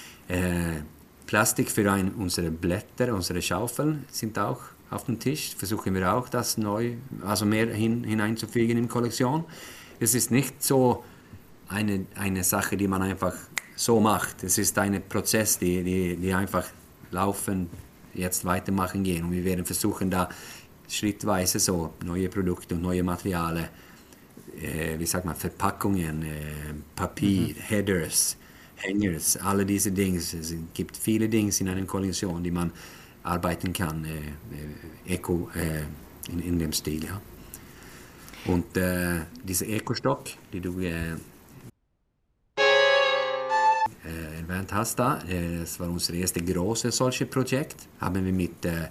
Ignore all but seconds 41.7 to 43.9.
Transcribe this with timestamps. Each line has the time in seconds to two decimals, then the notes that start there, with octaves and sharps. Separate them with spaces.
42.58 C3 C4 G#4 C#5
43.51 A5